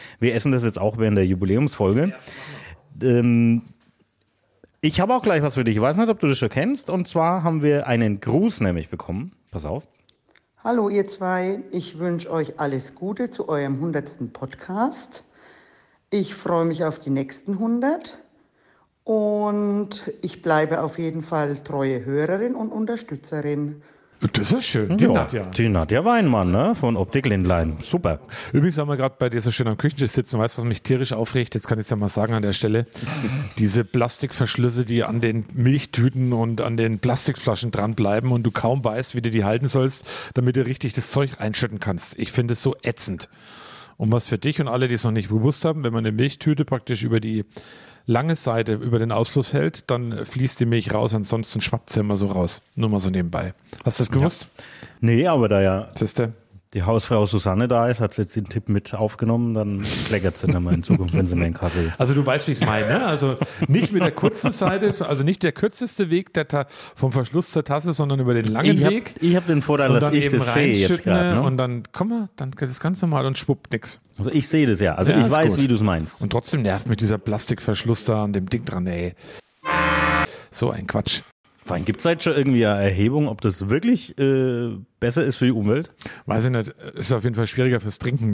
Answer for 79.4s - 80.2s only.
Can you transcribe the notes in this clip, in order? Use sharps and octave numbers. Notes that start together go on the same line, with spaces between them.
D#2 D3 F3 C5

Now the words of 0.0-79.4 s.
wir essen das jetzt auch während der Jubiläumsfolge. Ähm, ich habe auch gleich was für dich. Ich weiß nicht, ob du das schon kennst. Und zwar haben wir einen Gruß nämlich bekommen. Pass auf. Hallo ihr zwei, ich wünsche euch alles Gute zu eurem 100. Podcast. Ich freue mich auf die nächsten 100 und ich bleibe auf jeden Fall treue Hörerin und Unterstützerin. Das ist schön. Die Ja, Nadja. Die Nadja Weinmann, ne? Von Optik Lindlein. Super. Übrigens, wenn wir gerade bei dir so schön am Küchentisch sitzen, weißt du, was mich tierisch aufregt? Jetzt kann ich es ja mal sagen an der Stelle. Diese Plastikverschlüsse, die an den Milchtüten und an den Plastikflaschen dranbleiben und du kaum weißt, wie du die halten sollst, damit du richtig das Zeug einschütten kannst. Ich finde es so ätzend. Und was für dich und alle, die es noch nicht bewusst haben, wenn man eine Milchtüte praktisch über die lange Seite über den Ausfluss hält, dann fließt die Milch raus, ansonsten schwappt sie immer so raus. Nur mal so nebenbei. Hast du das gewusst? Nee, aber da ja Siehste? Die Hausfrau Susanne da ist, hat sie jetzt den Tipp mit aufgenommen, dann kleckert sie dann mal in Zukunft, wenn sie mehr in Kaffee. Also du weißt, wie ich es meine. Ne? Also nicht mit der kurzen Seite, also nicht der kürzeste Weg der Ta vom Verschluss zur Tasse, sondern über den langen Ich habe Weg. hab den Vorteil, dass ich das sehe jetzt gerade. Ne? und dann komm mal, dann geht das ganz normal und schwuppt nix. Also ich sehe das ja. Also Ja, ich weiß, gut. wie du es meinst. Und trotzdem nervt mich dieser Plastikverschluss da an dem Ding dran, ey.